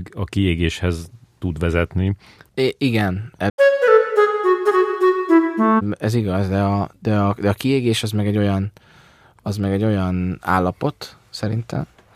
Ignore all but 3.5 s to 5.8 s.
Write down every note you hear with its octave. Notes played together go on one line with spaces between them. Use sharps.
C#5
B4
A4
G#4
F#4
G#4
F#4
F#4
E4
A3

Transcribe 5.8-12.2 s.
ez igaz, de a, de, a, de a kiégés az meg egy olyan az meg egy olyan állapot, szerintem,